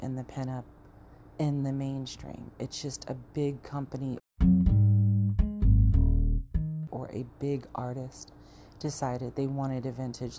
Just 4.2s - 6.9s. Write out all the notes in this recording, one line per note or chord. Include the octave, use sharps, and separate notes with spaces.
F2 F#3
G#2 G3
G#3
G#1 F#2
D#1
D#3